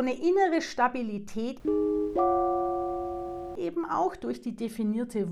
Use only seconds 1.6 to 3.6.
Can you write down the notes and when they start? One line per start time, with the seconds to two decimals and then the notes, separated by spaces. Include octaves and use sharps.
1.65 D#4 G#4
2.15 F4 C#5 F5 F#5 D6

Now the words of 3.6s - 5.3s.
eben auch durch die definierte